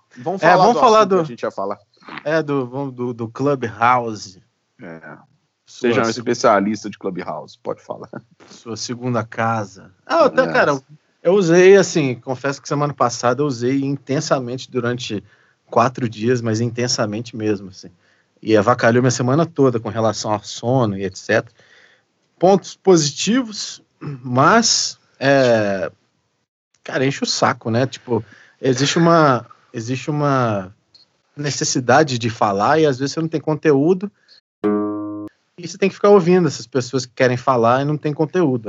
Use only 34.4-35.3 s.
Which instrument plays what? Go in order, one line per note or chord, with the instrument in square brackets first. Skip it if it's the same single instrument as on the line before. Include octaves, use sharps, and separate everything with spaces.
[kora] G#2